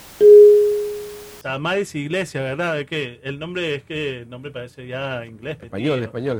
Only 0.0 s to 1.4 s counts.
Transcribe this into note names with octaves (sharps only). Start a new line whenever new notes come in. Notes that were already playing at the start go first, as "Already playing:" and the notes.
G#4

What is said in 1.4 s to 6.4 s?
Tamaris Iglesias, ¿verdad? Es que el nombre es que el nombre parece ya inglés. Español, tío. español,